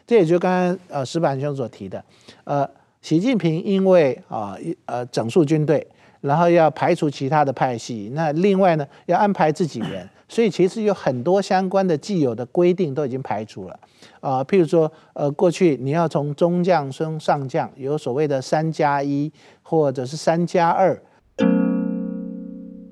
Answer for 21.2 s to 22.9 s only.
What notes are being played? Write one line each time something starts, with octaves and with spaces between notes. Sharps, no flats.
F#3 A3 B3 C#4 A#4 C5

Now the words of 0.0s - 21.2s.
这也就刚刚呃石板兄所提的，呃，习近平因为啊呃整肃军队，然后要排除其他的派系，那另外呢要安排自己人， 所以其实有很多相关的既有的规定都已经排除了。啊、呃，譬如说呃过去你要从中将升上将，有所谓的三加一或者是三加二，